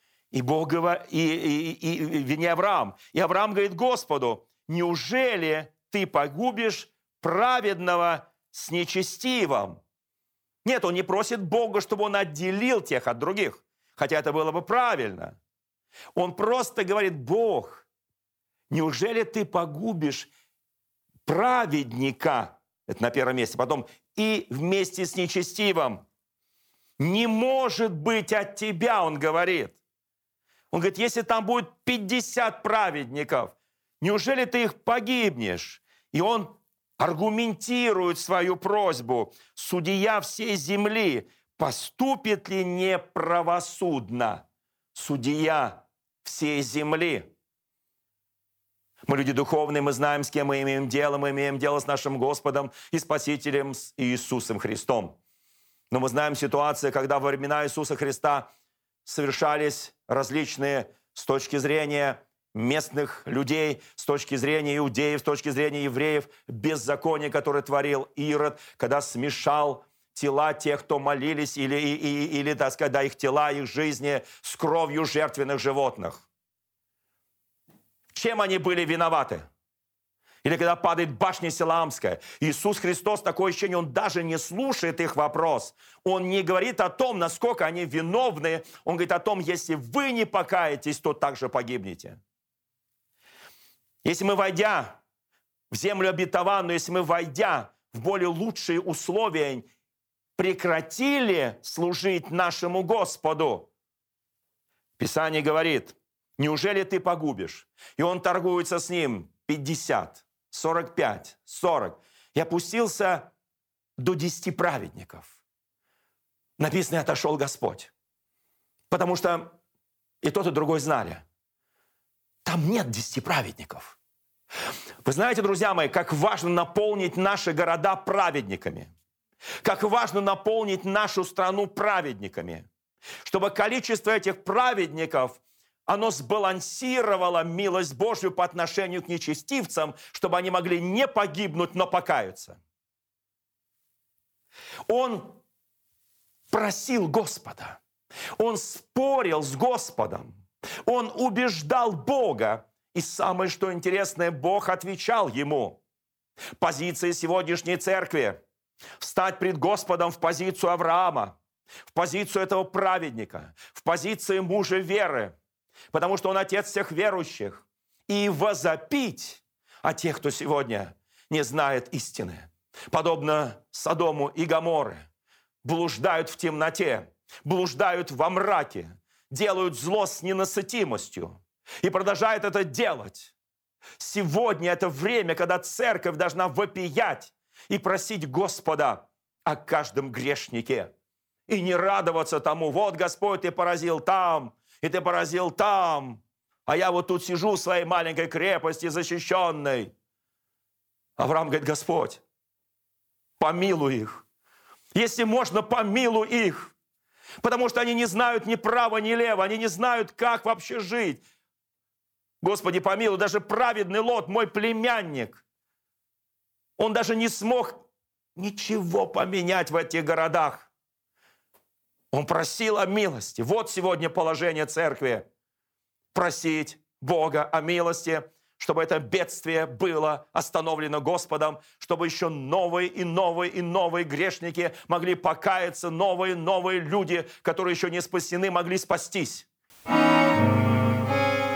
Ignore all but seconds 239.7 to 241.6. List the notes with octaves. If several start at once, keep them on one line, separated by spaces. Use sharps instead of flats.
E3 B3 C#4 D#4 C#5 A#5
G#2 C3 A#3
C4 C#4 G#4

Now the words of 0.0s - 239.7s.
И Бог говорит, и, и, и, и не Авраам. И Авраам говорит Господу, неужели ты погубишь праведного с нечестивым? Нет, он не просит Бога, чтобы он отделил тех от других, хотя это было бы правильно. Он просто говорит, Бог, неужели ты погубишь праведника, это на первом месте, потом и вместе с нечестивым не может быть от тебя, он говорит. Он говорит, если там будет 50 праведников, неужели ты их погибнешь? И он аргументирует свою просьбу. Судья всей земли, поступит ли неправосудно? Судья всей земли. Мы люди духовные, мы знаем, с кем мы имеем дело. Мы имеем дело с нашим Господом и Спасителем с Иисусом Христом. Но мы знаем ситуацию, когда во времена Иисуса Христа совершались различные с точки зрения местных людей, с точки зрения иудеев, с точки зрения евреев, беззаконие, которое творил Ирод, когда смешал тела тех, кто молились, или, или, или так сказать, да, их тела, их жизни с кровью жертвенных животных. Чем они были виноваты? Или когда падает башня Силамская. Иисус Христос, такое ощущение, Он даже не слушает их вопрос. Он не говорит о том, насколько они виновны. Он говорит о том, если вы не покаетесь, то также погибнете. Если мы, войдя в землю обетованную, если мы, войдя в более лучшие условия, прекратили служить нашему Господу, Писание говорит, неужели ты погубишь? И он торгуется с ним 50, 45, 40. И опустился до 10 праведников. Написано, отошел Господь. Потому что и тот, и другой знали. Там нет 10 праведников. Вы знаете, друзья мои, как важно наполнить наши города праведниками. Как важно наполнить нашу страну праведниками. Чтобы количество этих праведников– оно сбалансировало милость Божью по отношению к нечестивцам, чтобы они могли не погибнуть, но покаяться. Он просил Господа, он спорил с Господом, он убеждал Бога, и самое что интересное, Бог отвечал ему. Позиция сегодняшней церкви– встать пред Господом в позицию Авраама, в позицию этого праведника, в позицию мужа веры– потому что Он отец всех верующих, и возопить о тех, кто сегодня не знает истины. Подобно Содому и Гаморы, блуждают в темноте, блуждают во мраке, делают зло с ненасытимостью и продолжают это делать. Сегодня это время, когда церковь должна вопиять и просить Господа о каждом грешнике. И не радоваться тому, вот Господь, ты поразил там, и ты поразил там, а я вот тут сижу в своей маленькой крепости защищенной. Авраам говорит, Господь, помилуй их. Если можно, помилуй их. Потому что они не знают ни права, ни лева, они не знают, как вообще жить. Господи, помилуй, даже праведный Лот, мой племянник, он даже не смог ничего поменять в этих городах. Он просил о милости. Вот сегодня положение церкви. Просить Бога о милости, чтобы это бедствие было остановлено Господом, чтобы еще новые и новые и новые грешники могли покаяться, новые новые люди, которые еще не спасены, могли спастись.